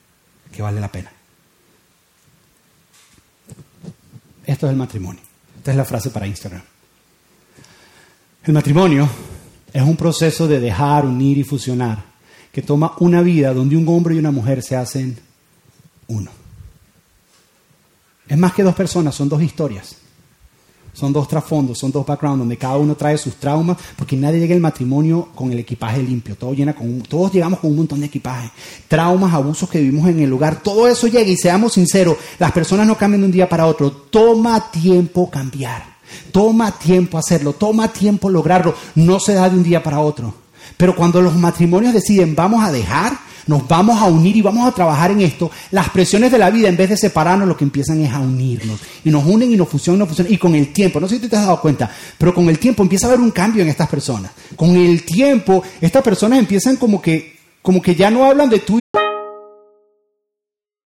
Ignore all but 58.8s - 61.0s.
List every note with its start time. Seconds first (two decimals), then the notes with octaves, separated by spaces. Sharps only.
58.94 G#4 D#5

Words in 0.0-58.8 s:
que vale la pena. Esto es el matrimonio. Esta es la frase para Instagram. El matrimonio es un proceso de dejar, unir y fusionar que toma una vida donde un hombre y una mujer se hacen uno. Es más que dos personas, son dos historias. Son dos trasfondos, son dos backgrounds donde cada uno trae sus traumas, porque nadie llega al matrimonio con el equipaje limpio. Todo llena con un- todos llegamos con un montón de equipaje. Traumas, abusos que vivimos en el lugar, todo eso llega y seamos sinceros, las personas no cambian de un día para otro. Toma tiempo cambiar. Toma tiempo hacerlo, toma tiempo lograrlo. No se da de un día para otro. Pero cuando los matrimonios deciden vamos a dejar, nos vamos a unir y vamos a trabajar en esto, las presiones de la vida en vez de separarnos lo que empiezan es a unirnos. Y nos unen y nos fusionan, nos fusionan. Y con el tiempo, no sé si te has dado cuenta, pero con el tiempo empieza a haber un cambio en estas personas. Con el tiempo, estas personas empiezan como que, como que ya no hablan de tú